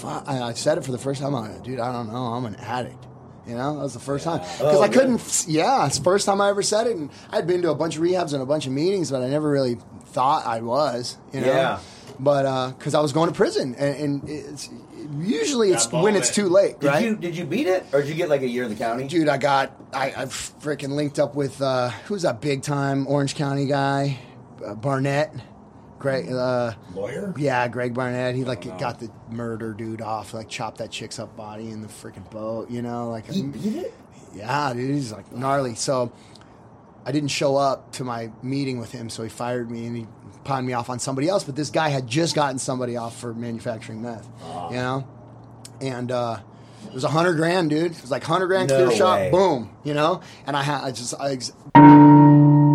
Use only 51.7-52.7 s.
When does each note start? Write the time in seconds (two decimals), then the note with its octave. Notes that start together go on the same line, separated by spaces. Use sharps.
51.75 D3 A#5